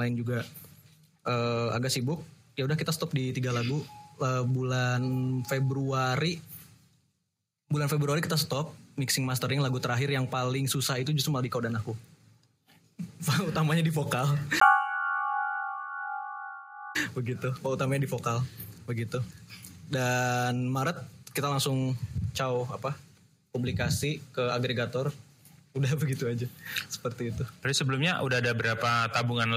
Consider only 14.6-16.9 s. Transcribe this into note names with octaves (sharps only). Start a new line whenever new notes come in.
G5 G#5 C#6 D6 F6 F#6